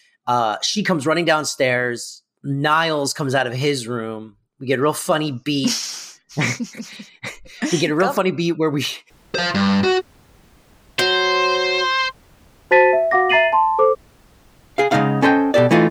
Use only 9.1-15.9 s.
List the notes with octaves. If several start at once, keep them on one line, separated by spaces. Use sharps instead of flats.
C5 F5
G2
F#4
F#3 C5
F#4 C5 A5 A6 B6 D#7
E5
F#4 F5 F#5 D6 A#6
E5 A#5 A6 C7 D#7 F#7
A5 C6
A4 C5 D6
G#4 F5
C#3 F3 G#3 D#4 F5 F#5
C#4 A4 C5 D#5 G5
B2 G4 A4 D5
E3 A3 D#4 F4